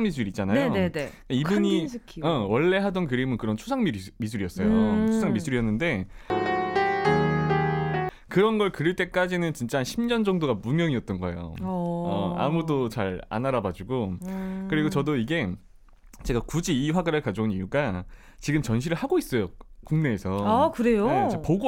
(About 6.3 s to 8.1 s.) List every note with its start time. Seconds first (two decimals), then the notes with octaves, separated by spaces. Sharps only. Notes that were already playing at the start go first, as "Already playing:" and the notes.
Already playing: G#2 F3 A3 F#4
6.46 F#4
6.76 G4
7.05 D#2 D#3 F#3 G#4
7.50 G4
7.94 F#4